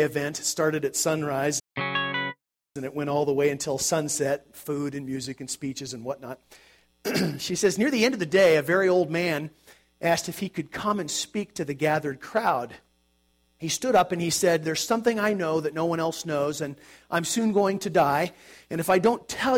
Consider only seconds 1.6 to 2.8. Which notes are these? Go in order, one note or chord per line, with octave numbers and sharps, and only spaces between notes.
C#3 F#3 C#4
C#5
B4